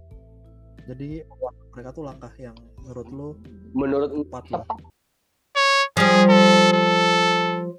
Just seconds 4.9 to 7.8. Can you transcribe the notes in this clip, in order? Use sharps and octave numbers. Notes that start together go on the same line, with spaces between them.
C#5
F3 G3 G#4
A4
A4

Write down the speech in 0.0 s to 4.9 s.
Jadi mereka tuh langkah yang menurut lu menurut tepat lah.